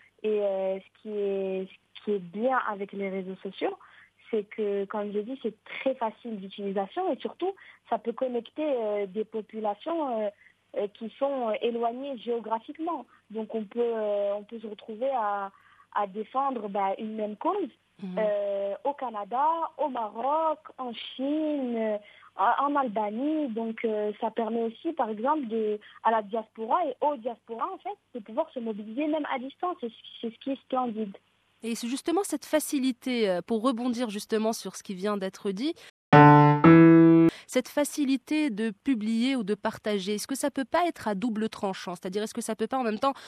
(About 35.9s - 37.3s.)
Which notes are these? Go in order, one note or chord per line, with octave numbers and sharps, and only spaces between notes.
D3
E3